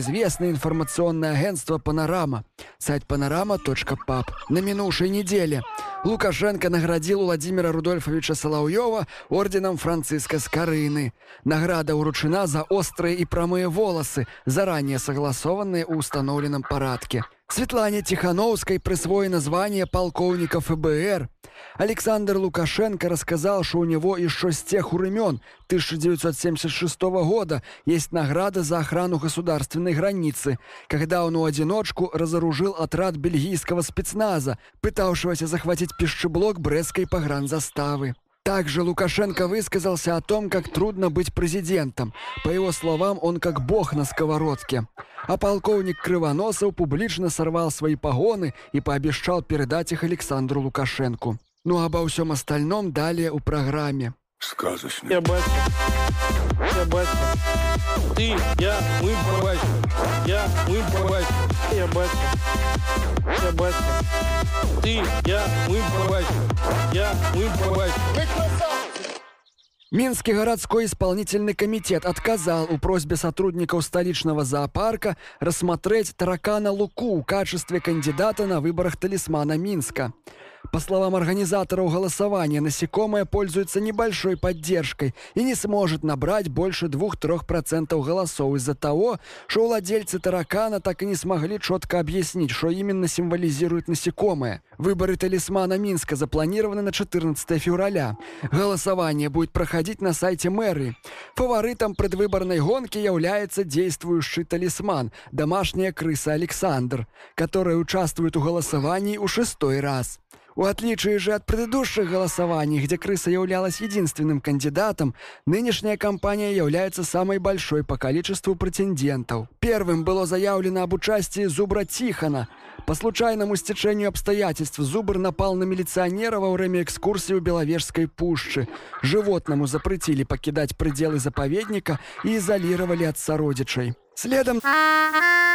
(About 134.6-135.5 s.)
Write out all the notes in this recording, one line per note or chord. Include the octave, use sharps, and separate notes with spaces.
C#4
D#4
D#4
F4